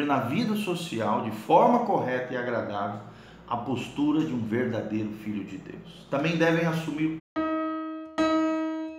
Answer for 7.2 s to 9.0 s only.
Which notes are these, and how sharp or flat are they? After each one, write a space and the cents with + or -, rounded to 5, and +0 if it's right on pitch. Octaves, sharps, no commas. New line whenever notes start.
D#4 +30
D#4 +35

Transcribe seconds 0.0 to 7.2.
na vida social de forma correta e agradável a postura de um verdadeiro filho de Deus. Também devem assumir